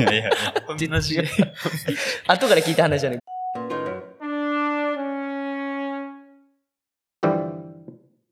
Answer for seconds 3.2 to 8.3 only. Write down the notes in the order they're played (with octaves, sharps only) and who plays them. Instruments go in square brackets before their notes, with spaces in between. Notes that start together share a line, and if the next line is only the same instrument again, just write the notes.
[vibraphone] F#5
[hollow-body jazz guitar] A#2 [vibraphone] C#4 B4 C6
[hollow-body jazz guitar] A2 D#3 F4
[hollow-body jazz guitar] F#2 [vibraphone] C#5
[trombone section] D4
C#4
[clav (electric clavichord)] G2 D3 E3 F3 G3